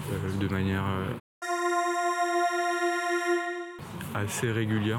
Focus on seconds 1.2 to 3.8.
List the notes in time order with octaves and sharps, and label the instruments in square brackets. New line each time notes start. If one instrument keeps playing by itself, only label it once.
[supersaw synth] F4 A#6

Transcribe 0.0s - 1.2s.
de manière